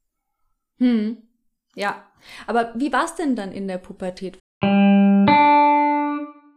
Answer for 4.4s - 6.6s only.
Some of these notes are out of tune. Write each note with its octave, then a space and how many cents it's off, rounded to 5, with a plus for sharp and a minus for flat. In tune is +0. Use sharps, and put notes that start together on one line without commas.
G3 +25
D4 -5